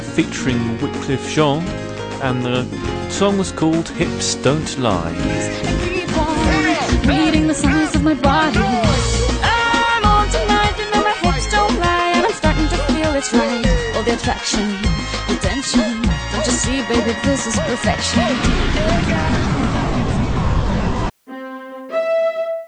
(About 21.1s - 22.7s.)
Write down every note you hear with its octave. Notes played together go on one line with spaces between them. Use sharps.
C4
E5